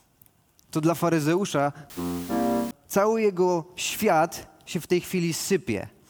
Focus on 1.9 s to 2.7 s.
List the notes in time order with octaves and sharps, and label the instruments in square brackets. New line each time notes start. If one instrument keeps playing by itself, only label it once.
[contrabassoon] F2
[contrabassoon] C2 [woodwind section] G3 A#3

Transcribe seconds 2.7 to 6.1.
cały jego świat się w tej chwili sypie.